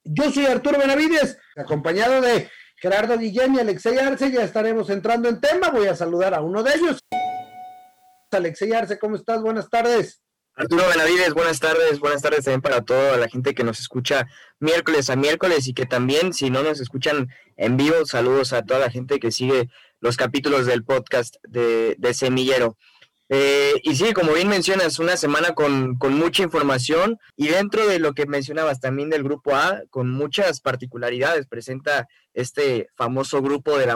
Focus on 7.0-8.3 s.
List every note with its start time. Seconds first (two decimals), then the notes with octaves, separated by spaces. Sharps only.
7.12 F#5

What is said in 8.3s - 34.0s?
Alexey Arce, ¿cómo estás? Buenas tardes. Arturo Benavides, buenas tardes, buenas tardes también para toda la gente que nos escucha miércoles a miércoles y que también, si no nos escuchan en vivo, saludos a toda la gente que sigue los capítulos del podcast de, de Semillero. Eh, y sí, como bien mencionas, una semana con, mucha información y dentro de lo que mencionabas también del grupo A, con muchas particularidades, presenta este famoso grupo de la